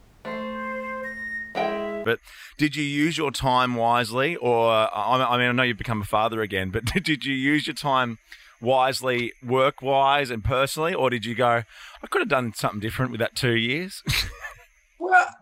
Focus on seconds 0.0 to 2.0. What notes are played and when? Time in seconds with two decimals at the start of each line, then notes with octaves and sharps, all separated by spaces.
0.25 A3 C5
1.04 A#6
1.55 G#3 E4 E5 G5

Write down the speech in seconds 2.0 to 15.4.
But did you use your time wisely? Or, I mean, I know you've become a father again, but did you use your time wisely, work wise, and personally? Or did you go, I could have done something different with that two years? Well,